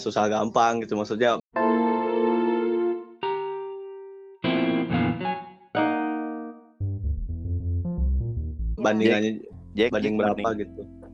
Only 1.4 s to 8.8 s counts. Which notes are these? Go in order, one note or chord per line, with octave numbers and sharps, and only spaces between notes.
A#3 E4 F4 A4 C5 A5
G4 A#5
B2 F3 A#3 C4 E4
F2 A#2 D3 E3 B3 F5
F#3 G#5
A#3 D#4 F#5
G2
D2
E1
E2
F2
F2
F3
C2
A#2
D#2
A1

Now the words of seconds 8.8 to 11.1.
bandingannya Jack banding Jack, berapa mending- gitu.